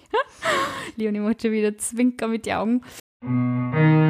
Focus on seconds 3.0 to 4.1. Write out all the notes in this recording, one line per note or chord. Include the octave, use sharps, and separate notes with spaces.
B2
D#3